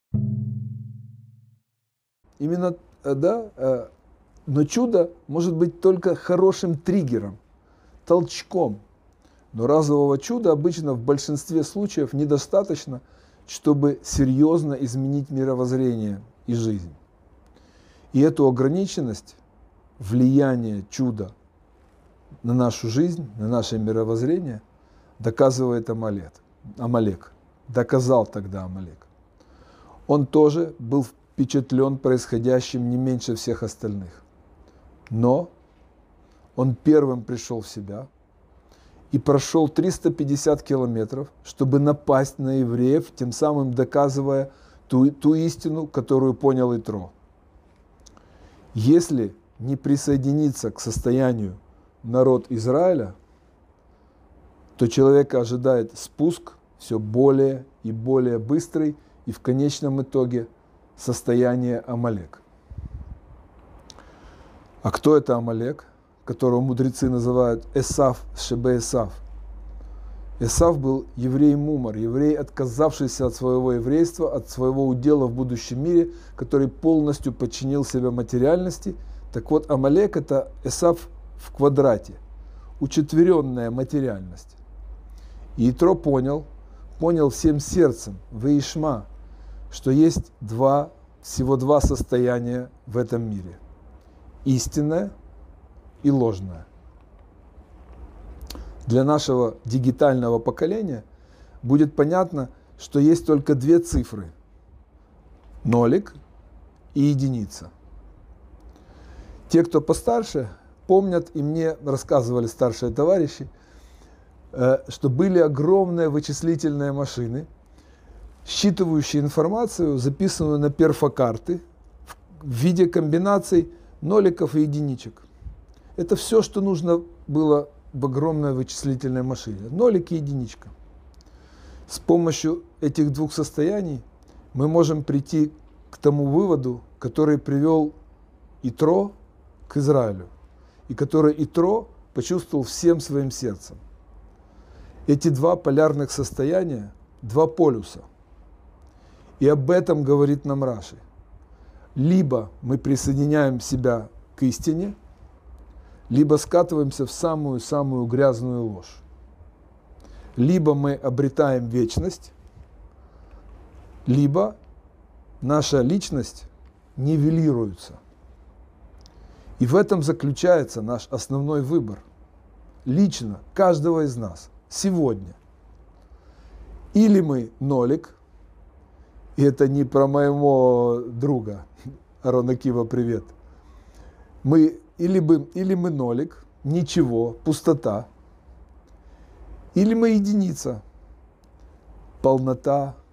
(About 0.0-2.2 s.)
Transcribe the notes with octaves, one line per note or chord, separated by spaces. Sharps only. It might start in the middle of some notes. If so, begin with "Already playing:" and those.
A2 C3 G#3 A3